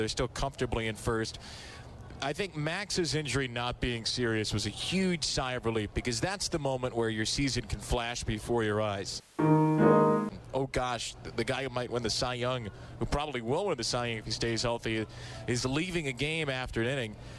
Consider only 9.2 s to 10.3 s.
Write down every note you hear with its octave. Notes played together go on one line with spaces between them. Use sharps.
D#3
D#3 G#3 A#3 D#4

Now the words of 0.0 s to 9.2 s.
They're still comfortably in first. I think Max's injury not being serious was a huge sigh of relief because that's the moment where your season can flash before your eyes.